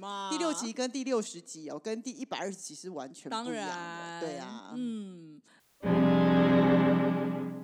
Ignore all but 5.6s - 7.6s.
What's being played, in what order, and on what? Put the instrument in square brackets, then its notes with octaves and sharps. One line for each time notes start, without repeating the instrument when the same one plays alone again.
[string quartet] C3 F3 G3 G#3 D4